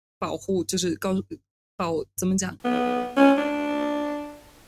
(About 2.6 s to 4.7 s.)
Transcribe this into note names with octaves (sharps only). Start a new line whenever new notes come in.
B3
C#4
D4